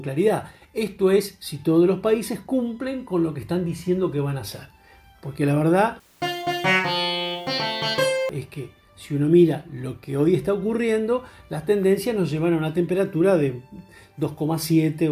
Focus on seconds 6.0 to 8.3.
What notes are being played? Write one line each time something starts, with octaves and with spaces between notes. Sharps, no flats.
F4
F4
F#3
F3
C4
A3
A3
C5